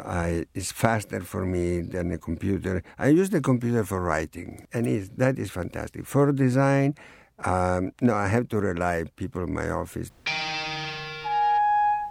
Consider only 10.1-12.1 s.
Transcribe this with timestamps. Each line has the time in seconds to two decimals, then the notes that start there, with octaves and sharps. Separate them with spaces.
10.27 A#4 G5
11.26 G#5